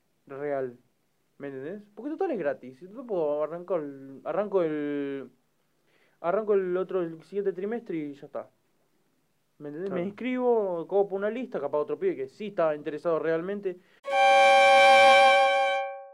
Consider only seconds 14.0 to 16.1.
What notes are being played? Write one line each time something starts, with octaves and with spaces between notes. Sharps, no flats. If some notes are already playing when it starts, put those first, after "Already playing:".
C#5 G5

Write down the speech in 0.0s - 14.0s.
real. ¿Me entendés? Porque total es gratis. Yo puedo arrancar arranco el arranco el otro, el siguiente trimestre y ya está. ¿Me entendés? Me inscribo, copo una lista, capaz otro pibe que sí está interesado realmente